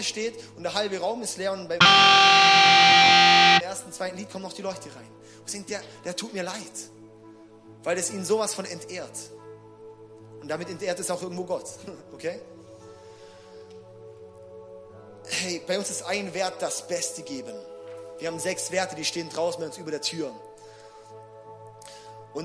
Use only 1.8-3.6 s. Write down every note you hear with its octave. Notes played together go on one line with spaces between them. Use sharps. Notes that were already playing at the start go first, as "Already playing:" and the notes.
F3 G4